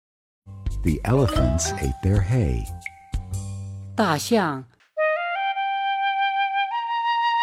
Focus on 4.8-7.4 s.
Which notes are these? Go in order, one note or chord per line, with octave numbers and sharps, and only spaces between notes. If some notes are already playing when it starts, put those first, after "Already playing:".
D#5
F5
G5
G5
A#5